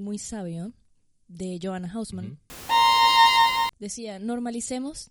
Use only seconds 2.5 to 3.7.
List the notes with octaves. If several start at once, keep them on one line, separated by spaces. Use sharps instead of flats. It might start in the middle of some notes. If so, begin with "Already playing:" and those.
A#5 C6